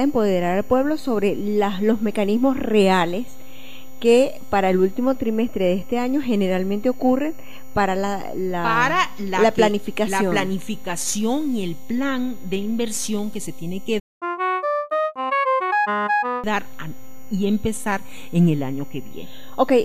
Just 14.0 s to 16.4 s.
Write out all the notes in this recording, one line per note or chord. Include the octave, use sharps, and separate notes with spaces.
F4
F#4
D5
D#5
C4
C#5
C5
F#4
G#5
G#3
G#5
B3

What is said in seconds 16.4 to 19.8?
dar y empezar en el año que viene. Ok,